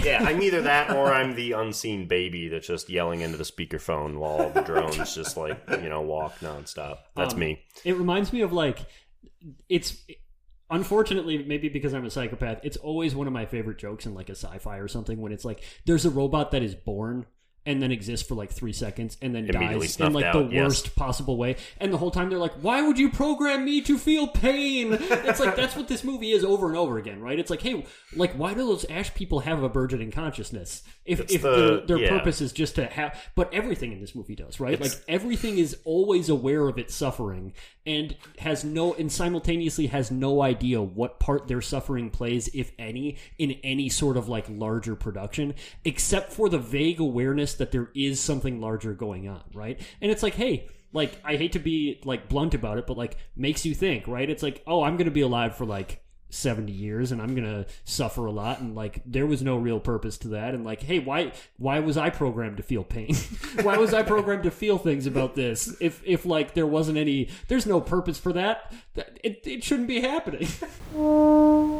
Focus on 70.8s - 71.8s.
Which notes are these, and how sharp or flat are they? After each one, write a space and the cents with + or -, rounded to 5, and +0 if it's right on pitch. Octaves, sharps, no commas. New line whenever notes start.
D#4 -45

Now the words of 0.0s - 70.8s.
Yeah, I'm either that or I'm the unseen baby that's just yelling into the speakerphone while all the drones just like you know walk nonstop. That's Um, me. It reminds me of like it's unfortunately maybe because I'm a psychopath. It's always one of my favorite jokes in like a sci-fi or something when it's like there's a robot that is born and then exists for like three seconds and then dies in like out, the yes. worst possible way. And the whole time they're like, "Why would you program me to feel pain?" It's like that's what this movie is over and over again, right? It's like, hey, like why do those ash people have a burgeoning consciousness if It's if the- their, their yeah. purpose is just to have? But everything in this movie does, right? like everything is always aware of its suffering and has no and simultaneously has no idea what part their suffering plays, if any, in any sort of like larger production, except for the vague awareness that there is something larger going on, right? And it's like, hey, like I hate to be like blunt about it, but like makes you think, right? It's like, oh, I'm gonna be alive for like 70 years and I'm going to suffer a lot and like there was no real purpose to that and like hey why why was I programmed to feel pain why was I programmed to feel things about this if if like there wasn't any there's no purpose for that that- it, it shouldn't be happening